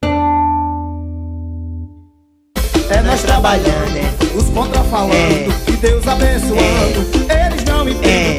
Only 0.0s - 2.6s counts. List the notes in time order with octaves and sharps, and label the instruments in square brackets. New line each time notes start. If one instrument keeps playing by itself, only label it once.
[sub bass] E2 [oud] D4